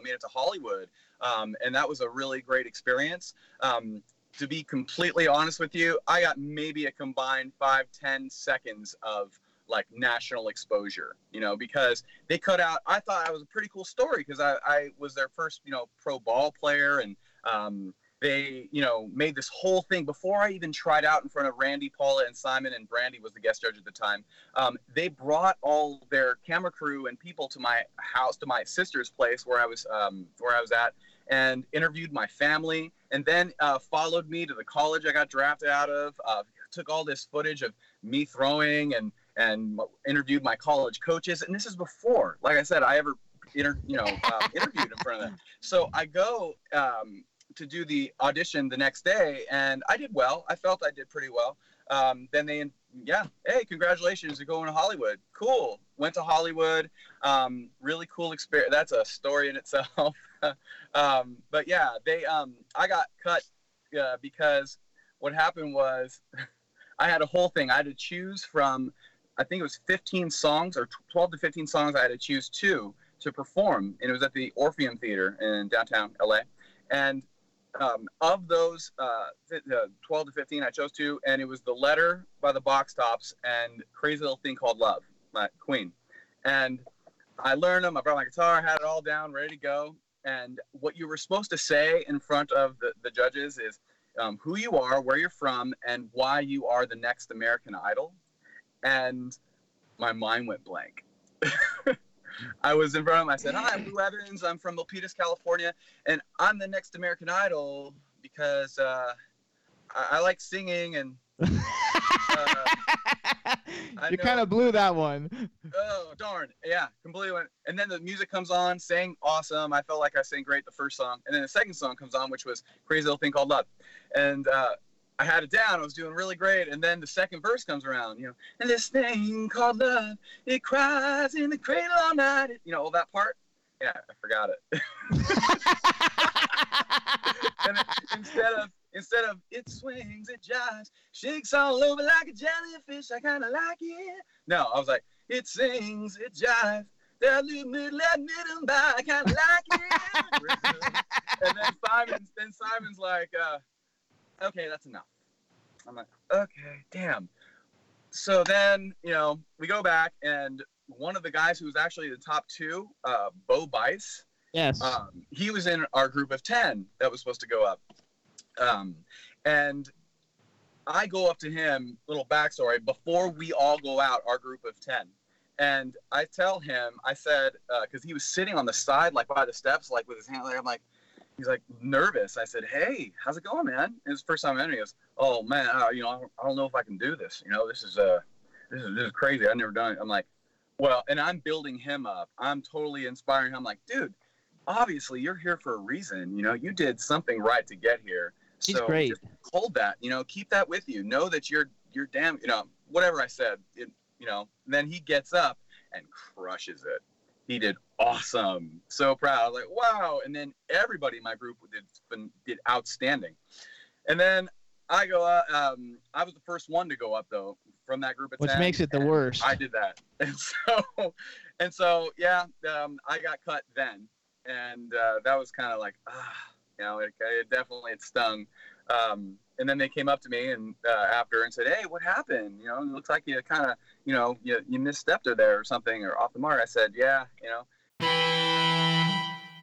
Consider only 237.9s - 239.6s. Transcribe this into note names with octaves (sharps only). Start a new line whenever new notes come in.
E3 B4 G5 B5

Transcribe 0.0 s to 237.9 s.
I made it to Hollywood, um, and that was a really great experience. Um, to be completely honest with you, I got maybe a combined five, ten seconds of like national exposure. You know, because they cut out. I thought I was a pretty cool story because I, I was their first you know pro ball player and. Um, they, you know, made this whole thing before I even tried out in front of Randy, Paula, and Simon, and Brandy was the guest judge at the time. Um, they brought all their camera crew and people to my house, to my sister's place where I was, um, where I was at, and interviewed my family, and then uh, followed me to the college I got drafted out of. Uh, took all this footage of me throwing and and interviewed my college coaches, and this is before, like I said, I ever, inter- you know, uh, interviewed in front of them. So I go. Um, to do the audition the next day, and I did well. I felt I did pretty well. Um, then they, yeah, hey, congratulations, you're going to Hollywood. Cool. Went to Hollywood. Um, really cool experience. That's a story in itself. um, but yeah, they, um, I got cut uh, because what happened was I had a whole thing. I had to choose from, I think it was 15 songs or 12 to 15 songs. I had to choose two to perform, and it was at the Orpheum Theater in downtown LA. And um, of those uh, fi- uh, 12 to 15, I chose two, and it was The Letter by the Box Tops and Crazy Little Thing Called Love by Queen. And I learned them. I brought my guitar, had it all down, ready to go. And what you were supposed to say in front of the, the judges is um, who you are, where you're from, and why you are the next American Idol. And my mind went blank. I was in front of him. I said, "Hi, I'm Lou Evans. I'm from Milpitas, California, and I'm the next American Idol because uh, I, I like singing and." Uh, you kind of blew that one. Oh darn! Yeah, completely went. And then the music comes on, sang awesome. I felt like I sang great the first song, and then the second song comes on, which was "Crazy Little Thing Called Love," and uh, I had it down. I was doing really great, and then the second verse comes around. You know, and this thing called love, it cries in the cradle all night. You know, all that part. Yeah, I forgot it. instead of instead of it swings, it jives, shakes all over like a jellyfish. I kind of like it. No, I was like, it sings, it jives. That little me them by. I kind of like it. and then Simon's, then Simon's like, uh, okay, that's enough. I'm like, okay, damn. So then, you know, we go back, and one of the guys who was actually the top two, uh, Bo Bice, Yes. um, he was in our group of 10 that was supposed to go up. Um, and I go up to him, little backstory, before we all go out, our group of 10. And I tell him, I said, because he was sitting on the side, like by the steps, like with his hand there. I'm like, he's like nervous. I said, hey, how's it going, man? It was the first time I met him. He goes, oh, man, uh, you know, I don't, I don't know if I can do this. You know, this is, uh, this is, this is crazy. I've never done it. I'm like, well, and I'm building him up. I'm totally inspiring him. I'm like, dude, obviously you're here for a reason. You know, you did something right to get here. So great. hold that. You know, keep that with you. Know that you're you're damn. You know, whatever I said. It, you know, then he gets up and crushes it. He did awesome. So proud. Like, wow. And then everybody in my group did did outstanding. And then I go. Uh, um, I was the first one to go up though from that group Which 10, makes it the worst. I did that, and so and so yeah, um, I got cut then, and uh, that was kind of like ah, you know, it, it definitely it stung. Um, and then they came up to me and uh, after and said, "Hey, what happened? You know, it looks like you kind of, you know, you, you misstepped her there or something or off the mark." I said, "Yeah, you know,